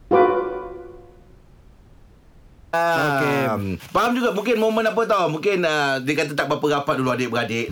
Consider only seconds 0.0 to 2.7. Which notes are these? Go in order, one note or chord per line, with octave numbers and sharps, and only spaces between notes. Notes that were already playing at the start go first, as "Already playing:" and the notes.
F4 F#4 B4 D6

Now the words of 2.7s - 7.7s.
Okey. Um, Faham juga mungkin momen apa tau? Mungkin uh, dia kata tak berapa rapat dulu adik-beradik.